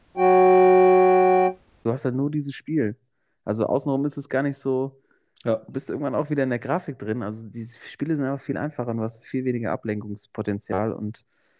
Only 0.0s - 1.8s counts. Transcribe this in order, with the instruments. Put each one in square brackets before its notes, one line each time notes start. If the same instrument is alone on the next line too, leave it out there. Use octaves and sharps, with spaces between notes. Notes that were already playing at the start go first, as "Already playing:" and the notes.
[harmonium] F#3 F#4 G5